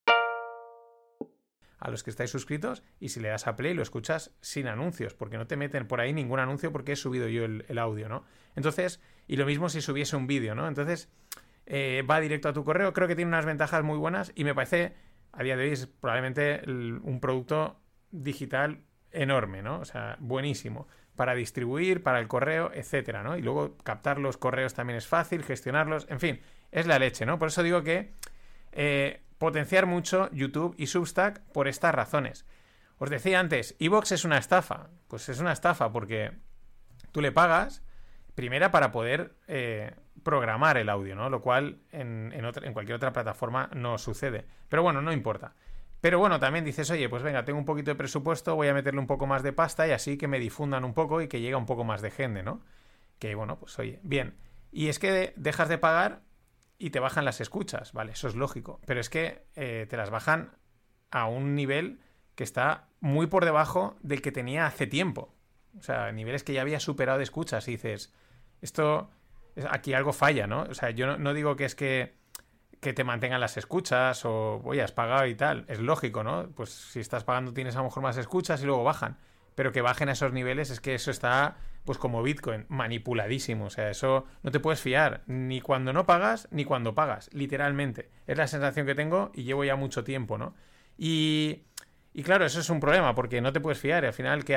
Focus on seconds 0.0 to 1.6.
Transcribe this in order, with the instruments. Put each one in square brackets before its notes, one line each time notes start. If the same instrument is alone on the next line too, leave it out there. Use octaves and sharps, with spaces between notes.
[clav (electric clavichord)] A#4 D5 F5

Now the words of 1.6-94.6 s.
a los que estáis suscritos y si le das a play lo escuchas sin anuncios, porque no te meten por ahí ningún anuncio porque he subido yo el, audio, ¿no? Entonces, y lo mismo si subiese un vídeo, ¿no? Entonces, eh, va directo a tu correo, creo que tiene unas ventajas muy buenas y me parece, a día de hoy, es probablemente un producto digital enorme, ¿no? O sea, buenísimo para distribuir, para el correo, etcétera, ¿no? Y luego captar los correos también es fácil, gestionarlos, en fin, es la leche, ¿no? Por eso digo que eh, potenciar mucho YouTube y Substack por estas razones. Os decía antes, Evox es una estafa. Pues es una estafa porque tú le pagas, primera para poder eh, programar el audio, ¿no? Lo cual en, en, cualquier otra plataforma no sucede. Pero bueno, no importa. Pero bueno, también dices, oye, pues venga, tengo un poquito de presupuesto, voy a meterle un poco más de pasta y así que me difundan un poco y que llegue un poco más de gente, ¿no? Que bueno, pues oye, bien. Y es que dejas de pagar y te bajan las escuchas, ¿vale? Eso es lógico. Pero es que eh, te las bajan a un nivel que está muy por debajo del que tenía hace tiempo. O sea, niveles que ya había superado de escuchas y dices, esto, aquí algo falla, ¿no? O sea, yo no, digo que es que, que, te mantengan las escuchas o, oye, has pagado y tal. Es lógico, ¿no? Pues si estás pagando tienes a lo mejor más escuchas y luego bajan. Pero que bajen a esos niveles es que eso está, pues como Bitcoin, manipuladísimo. O sea, eso no te puedes fiar ni cuando no pagas ni cuando pagas, literalmente. Es la sensación que tengo y llevo ya mucho tiempo, ¿no? Y y claro, eso es un problema porque no te puedes fiar y al final, ¿qué